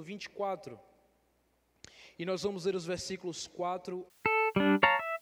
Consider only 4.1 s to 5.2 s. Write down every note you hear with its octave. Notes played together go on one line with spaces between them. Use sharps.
A4
G3 D4
C#5 F5 A5 A#5
E5